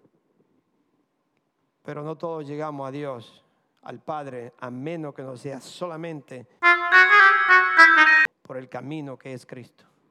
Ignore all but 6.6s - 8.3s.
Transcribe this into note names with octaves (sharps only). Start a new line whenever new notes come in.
F4 E6
F#4 G#6 C#7
G#4
G4 E6
F#4 G#6 C#7
E4 G6
D#4
A#6 D#7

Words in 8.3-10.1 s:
por el camino que es Cristo.